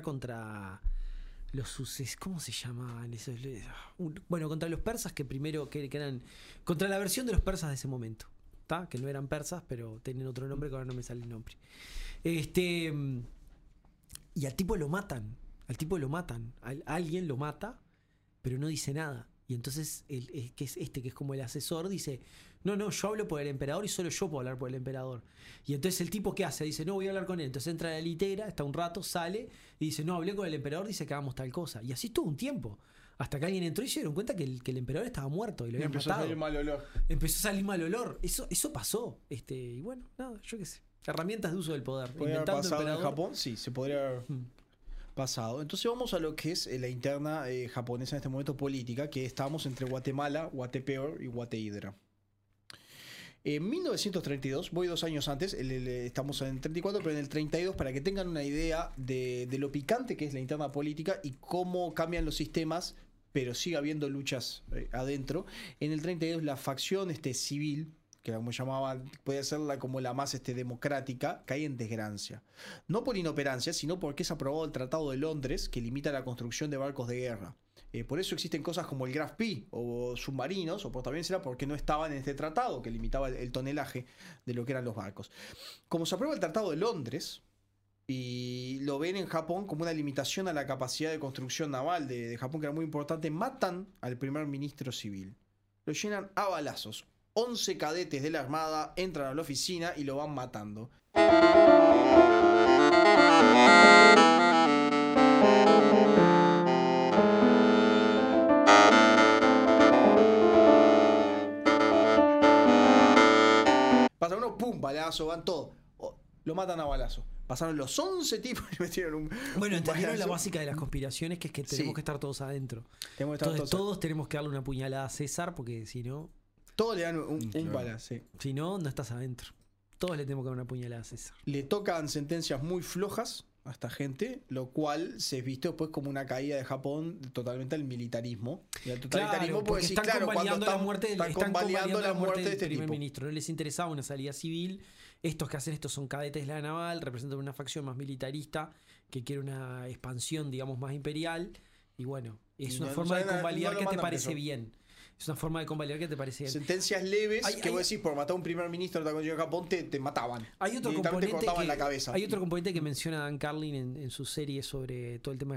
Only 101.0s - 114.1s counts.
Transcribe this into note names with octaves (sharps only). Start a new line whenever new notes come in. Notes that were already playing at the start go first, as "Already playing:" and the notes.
G#3 E4
F3 E4
F3 F4
G#3 E4
F3 D4
E3
B2 E4
C3
E4
B2 F4
A2
G#2 F4
A2
C3 F4
D3
F3 E4
G#3
F3 D4
E3
A2 B3
B2
F3 G#3
G#3
A3
E3 B3
F3
E3
D3
D3
D3 C4
C3 G#3
E3 A3
D3
C3 G#3
D3
F3
C3
G#2
A2 G#3
B3
C4
E4
D4
G#2
A3
A2 B3
A2 D4
A2 C4
A2 E4
A2 D4
B2 C4
G#3
G#2 A3
F4
E4
D4
A2 D4
A2
G#2 E4
A2
D4
A2 D4
G#2 B3
C4
D4
A2
C3 D4
B3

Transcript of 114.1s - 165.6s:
Pasa uno, pum, balazo, van todos. Oh, lo matan a balazo. Pasaron los 11 tipos y metieron un. Bueno, un entendieron la básica de las conspiraciones, que es que tenemos Sí. que estar todos adentro. Tenemos que estar Entonces todos- todos tenemos que darle una puñalada a César, porque si no, Todos le dan un, un Claro. balazo. sí. si no, no estás adentro. Todos le tenemos que dar una puñalada a César. Le tocan sentencias muy flojas a esta gente, lo cual se viste después como una caída de Japón totalmente al militarismo. Y al totalitarismo, Claro, porque porque sí, están claro, convalidando la muerte están están convalidando la muerte de del este primer tipo. ministro. No les interesaba una salida civil. Estos que hacen esto son cadetes de la naval, representan una facción más militarista que quiere una expansión, digamos, más imperial. Y bueno, es una no- forma no de convalidar no que te parece bien. Es una forma de convalidar que te parece. Sentencias leves Hay- que hay- vos decís por matar a un primer ministro de la Japón te, te mataban. Hay otro componente cortaban que, la cabeza. Hay otro componente que menciona Dan Carlin en, en su serie sobre todo el tema